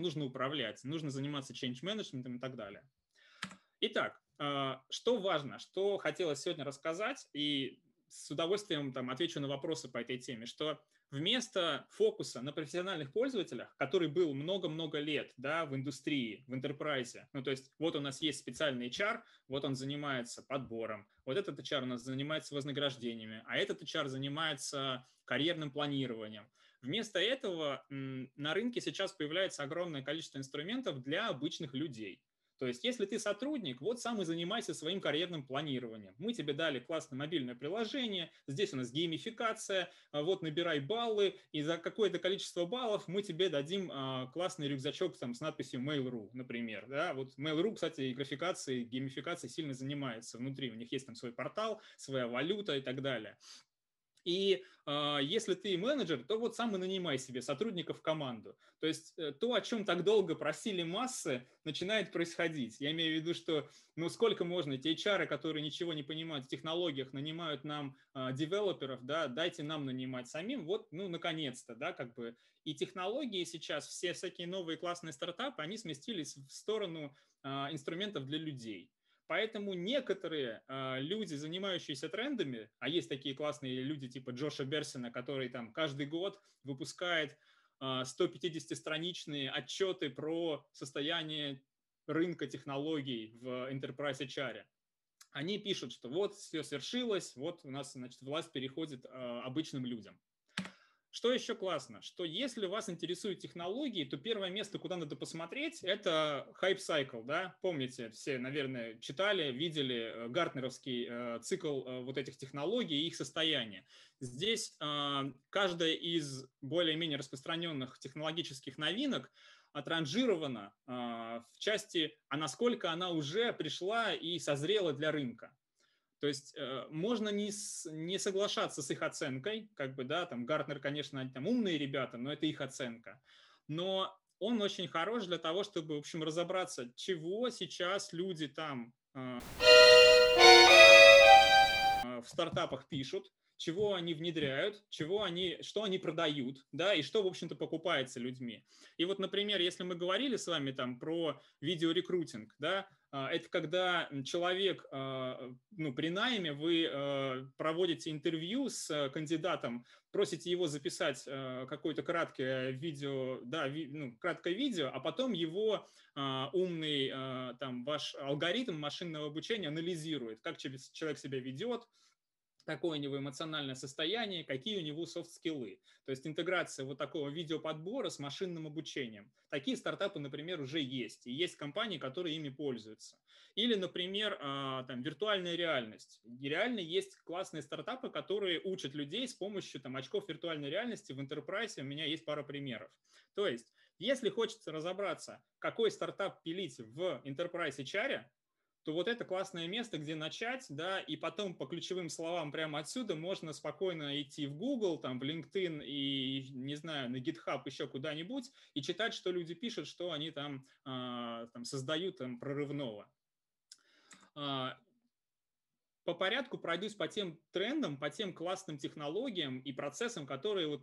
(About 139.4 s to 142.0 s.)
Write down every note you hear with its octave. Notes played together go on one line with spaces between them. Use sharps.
B4 D#5 F6
F4 A#4 F#5
C#5 E5 D#6
G5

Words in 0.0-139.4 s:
нужно управлять, нужно заниматься change management и так далее. Итак, э, что важно, что хотелось сегодня рассказать, и с удовольствием там, отвечу на вопросы по этой теме, что вместо фокуса на профессиональных пользователях, который был много-много лет да, в индустрии, в интерпрайзе, ну то есть вот у нас есть специальный HR, вот он занимается подбором, вот этот HR у нас занимается вознаграждениями, а этот HR занимается карьерным планированием. Вместо этого на рынке сейчас появляется огромное количество инструментов для обычных людей. То есть, если ты сотрудник, вот сам и занимайся своим карьерным планированием. Мы тебе дали классное мобильное приложение, здесь у нас геймификация, а вот набирай баллы, и за какое-то количество баллов мы тебе дадим а, классный рюкзачок там, с надписью Mail.ru, например. Да? Вот Mail.ru, кстати, графикацией, геймификацией сильно занимается. Внутри у них есть там свой портал, своя валюта и так далее. И э, если ты менеджер, то вот сам и нанимай себе сотрудников в команду. То есть э, то, о чем так долго просили массы, начинает происходить. Я имею в виду, что ну сколько можно, эти HR, которые ничего не понимают в технологиях, нанимают нам э, девелоперов, да, дайте нам нанимать самим, вот, ну, наконец-то, да, как бы. И технологии сейчас, все всякие новые классные стартапы, они сместились в сторону э, инструментов для людей. Поэтому некоторые э, люди, занимающиеся трендами, а есть такие классные люди типа Джоша Берсина, который там каждый год выпускает э, а, 150-страничные отчеты про состояние рынка технологий в Enterprise HR. Они пишут, что вот все свершилось, вот у нас значит, власть переходит э, обычным людям. Что еще классно, что если вас интересуют технологии, то первое место, куда надо посмотреть, это Hype Cycle, да, помните, все, наверное, читали, видели э, гартнеровский э, цикл э, вот этих технологий и их состояние. Здесь каждая из более-менее распространенных технологических новинок отранжирована в части, а насколько она уже пришла и созрела для рынка. То есть э, можно не, с, не соглашаться с их оценкой, как бы, да, там Гартнер, конечно, они там умные ребята, но это их оценка. Но он очень хорош для того, чтобы, в общем, разобраться, чего сейчас люди там э,